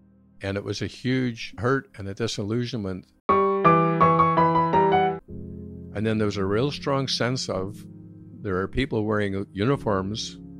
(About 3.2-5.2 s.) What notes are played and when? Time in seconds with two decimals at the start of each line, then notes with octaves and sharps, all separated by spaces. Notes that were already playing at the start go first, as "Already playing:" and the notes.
3.29 G3 C#6
3.64 E3 D6
4.01 E3 C#6
4.19 C#6
4.37 E3 B5
4.55 B5
4.73 G3 A#5
4.92 F#5